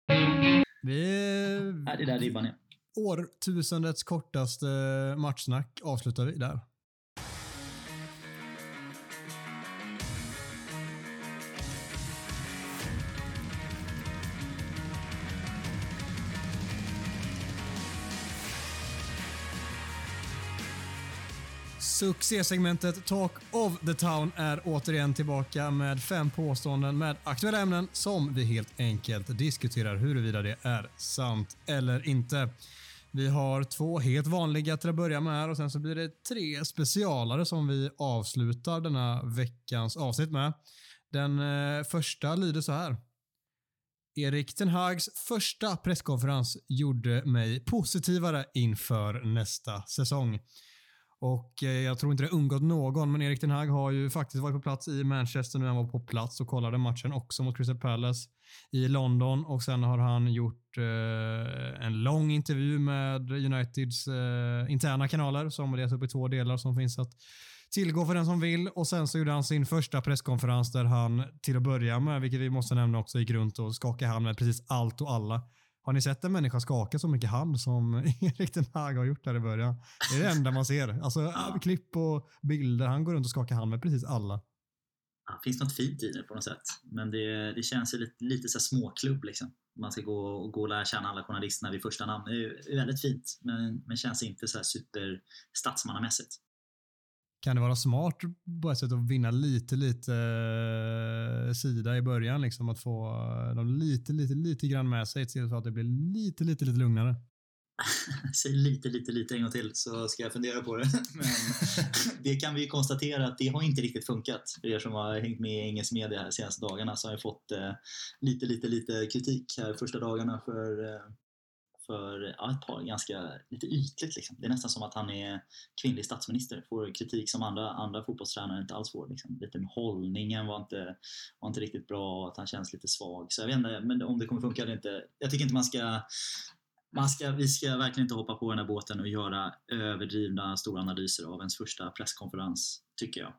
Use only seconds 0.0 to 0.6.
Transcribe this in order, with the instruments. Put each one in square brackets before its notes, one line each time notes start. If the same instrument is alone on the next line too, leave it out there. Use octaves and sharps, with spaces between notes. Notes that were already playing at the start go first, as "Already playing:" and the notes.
[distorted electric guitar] D#3 [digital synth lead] C#4
[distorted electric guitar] F3